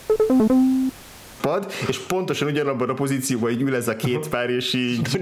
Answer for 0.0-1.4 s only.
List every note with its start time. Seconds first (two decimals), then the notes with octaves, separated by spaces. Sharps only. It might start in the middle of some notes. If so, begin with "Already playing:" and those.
0.10 A4
0.20 A4
0.30 C4
0.40 A3
0.50 C4